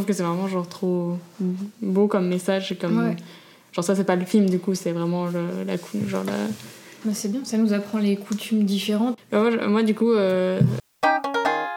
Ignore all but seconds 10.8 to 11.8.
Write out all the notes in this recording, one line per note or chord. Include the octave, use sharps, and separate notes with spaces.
C#4 D#4 G4
C#4
A#4
D#3 F4 G#4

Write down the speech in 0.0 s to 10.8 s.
que c'est vraiment genre trop beau comme message comme Ouais. Genre ça c'est pas le film du coup, c'est vraiment le- la genre la... bah, c'est bien, ça nous apprend les coutumes différentes. Bah, moi, du coup, euh,